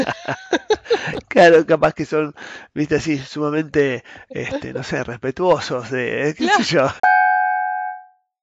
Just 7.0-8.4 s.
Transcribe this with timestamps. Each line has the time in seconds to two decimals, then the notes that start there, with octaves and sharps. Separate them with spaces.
7.03 F#5 G#5 G6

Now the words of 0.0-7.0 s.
claro, capaz que son, viste así, sumamente, este, no sé, respetuosos de, qué sé yo.